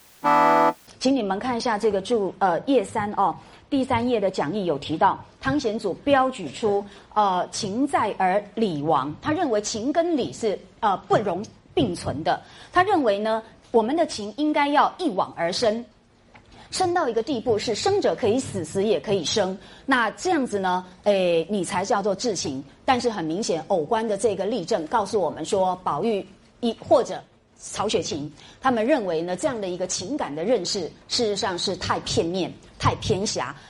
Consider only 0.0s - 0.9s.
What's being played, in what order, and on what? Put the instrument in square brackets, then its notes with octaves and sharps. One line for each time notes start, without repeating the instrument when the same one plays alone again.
[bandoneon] E3 B3 D4 E4